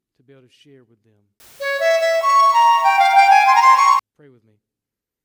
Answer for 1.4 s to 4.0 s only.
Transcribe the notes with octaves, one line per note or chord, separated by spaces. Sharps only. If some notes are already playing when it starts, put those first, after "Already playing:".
C#5
E5
E5
C#6
A#5
G5
F5
G5
G#5
C6
A#5
C6
C#6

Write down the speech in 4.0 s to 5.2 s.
Pray with me.